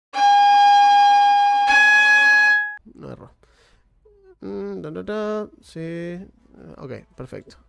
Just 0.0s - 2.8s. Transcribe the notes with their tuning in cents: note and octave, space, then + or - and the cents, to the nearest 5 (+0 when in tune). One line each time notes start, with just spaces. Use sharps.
G#5 -35
G#5 +15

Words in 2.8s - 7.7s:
No erró. Mm, ta, ta, sí. Ok, perfecto.